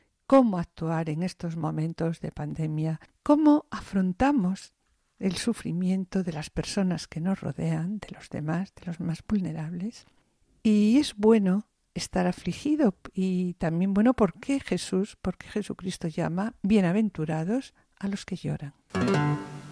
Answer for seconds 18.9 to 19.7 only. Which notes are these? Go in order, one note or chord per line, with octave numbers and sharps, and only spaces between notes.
F#2
B2
G3
D3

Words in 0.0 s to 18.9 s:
¿Cómo actuar en estos momentos de pandemia? ¿Cómo afrontamos el sufrimiento de las personas que nos rodean, de los demás, de los más vulnerables. Y es bueno estar afligido y también, bueno, ¿por qué Jesús, por qué Jesucristo llama bienaventurados a los que lloran?